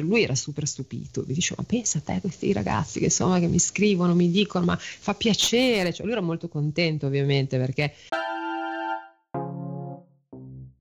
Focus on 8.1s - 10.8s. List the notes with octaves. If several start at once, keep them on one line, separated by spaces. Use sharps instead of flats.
E4 G5 A5 F6 G6
C#3 F3
C2